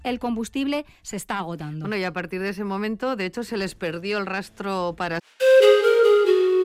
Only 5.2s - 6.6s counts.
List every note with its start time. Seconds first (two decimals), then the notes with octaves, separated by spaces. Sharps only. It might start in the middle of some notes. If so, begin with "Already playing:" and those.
5.41 C5
5.62 G#4
5.83 A#4
6.04 G#4
6.26 F#4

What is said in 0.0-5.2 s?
El combustible se está agotando. Bueno, y a partir de ese momento, de hecho, se les perdió el rastro para